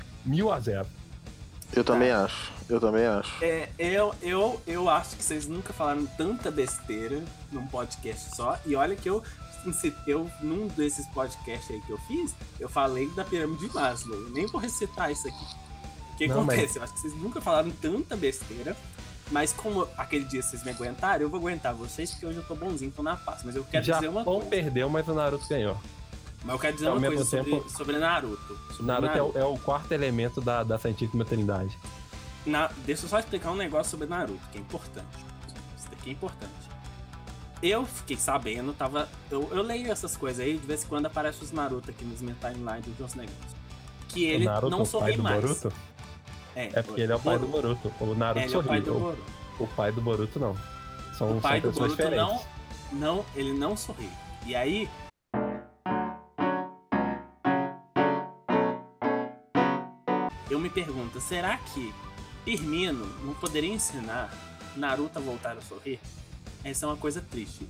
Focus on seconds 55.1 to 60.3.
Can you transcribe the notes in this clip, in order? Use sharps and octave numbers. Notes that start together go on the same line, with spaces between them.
C#2 B2 A3 D4
D2 D3 F#3
D3 F#3 A3 C#4 F#4
C#2 B2 F#3 C#4
C#3 F#3 C#4 F#4
C#3 F#3 A3 D4 F#4
B2 F#3 A3 C#4
B2 A3 C#4
C#3 F#3 B3 F#4
D3 F#3 B3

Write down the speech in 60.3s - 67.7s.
eu me pergunto, será que Firmino não poderia ensinar Naruto a voltar a sorrir? Essa é uma coisa triste.